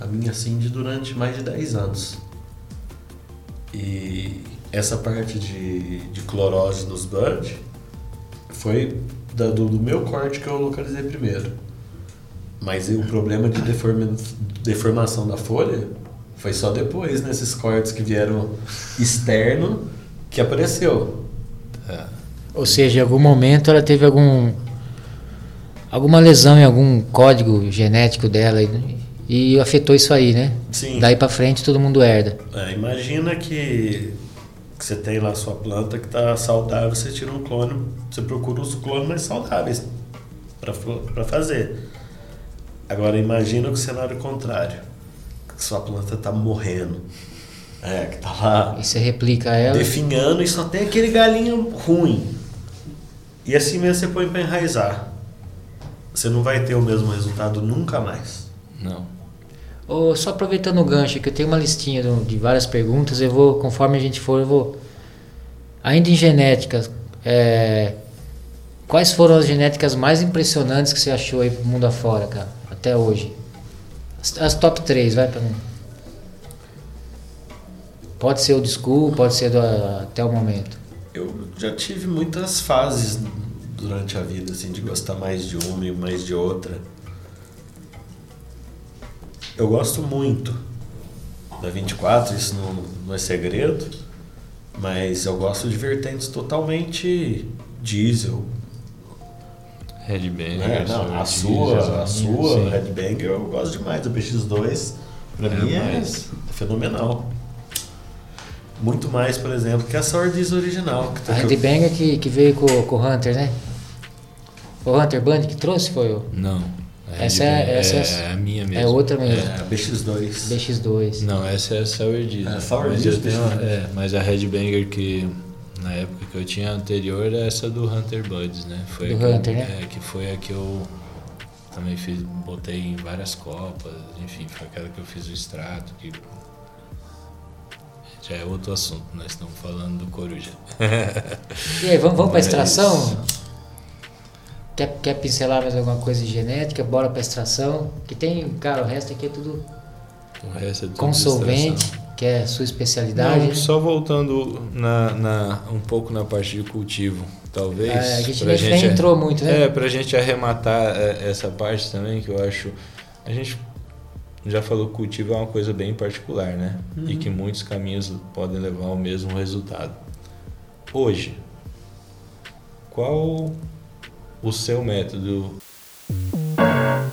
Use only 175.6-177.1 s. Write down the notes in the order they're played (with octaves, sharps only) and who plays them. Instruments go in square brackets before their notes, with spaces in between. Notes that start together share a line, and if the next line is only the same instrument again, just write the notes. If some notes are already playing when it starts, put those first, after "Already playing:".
[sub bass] F#2
D#3
[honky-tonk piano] G1 A#3 C#5 [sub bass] E3
[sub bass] C3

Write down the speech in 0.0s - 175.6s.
minha Cindy durante mais de 10 anos. E essa parte de, de clorose nos bud foi da- do, do meu corte que eu localizei primeiro. Mas o problema de deforma- deformação da folha foi só depois, nesses cortes que vieram externo, que apareceu. Ou seja, em algum momento ela teve algum alguma lesão em algum código genético dela e, e afetou isso aí, né? Sim. Daí pra frente todo mundo herda. É, imagina que, que você tem lá a sua planta que está saudável, você tira um clone, você procura os clones mais saudáveis para fazer. Agora imagina o cenário contrário, que sua planta está morrendo, é, que está lá E você replica ela. definhando e só tem aquele galinho ruim. E assim mesmo você põe para enraizar. Você não vai ter o mesmo resultado nunca mais. Não. Ô, só aproveitando o gancho, que eu tenho uma listinha de várias perguntas, eu vou, conforme a gente for, eu vou. Ainda em genética, é, quais foram as genéticas mais impressionantes que você achou aí pro mundo afora, cara, até hoje? As, as top 3, vai pra mim. Pode ser o school, pode ser do, até o momento. Eu já tive muitas fases durante a vida, assim, de gostar mais de uma e mais de outra. Eu gosto muito da 24, isso não, não é segredo, mas eu gosto de vertentes totalmente diesel. Headbanger. É, não, a sua, a sua Headbanger eu gosto demais. A BX2 pra É mim é mais. fenomenal. Muito mais, por exemplo, que a Diesel original. Que tá A Headbanger que, que veio com, com o Hunter, né? O Hunter Band que trouxe foi o Não. Essa é- Headbanger essa é, a minha mesmo. é outra mesmo. É, a BX2. BX2. Não, essa é a Sour. É, Sour mas tenho, é, mas a Headbanger que na época que eu tinha anterior era essa do Hunter Buds, né? Foi Do que Hunter, né? É, que foi a que eu também fiz, botei em várias copas, enfim, foi aquela que eu fiz o extrato, que já é outro assunto, nós estamos falando do Coruja. E aí, vamos, vamos para Mas- extração? Quer, quer pincelar mais alguma coisa de genética? Bora para extração. Que tem, cara, o resto aqui é tudo O resto é tudo com solvente, que é a sua especialidade. Não, só voltando na, na- um pouco na parte de cultivo, talvez. É, a gente nem- nem entrou muito, né? É, pra gente arrematar é, essa parte também, que eu acho. A gente já falou que cultivo é uma coisa bem particular, né? Uhum. E que muitos caminhos podem levar ao mesmo resultado. Hoje, qual o seu método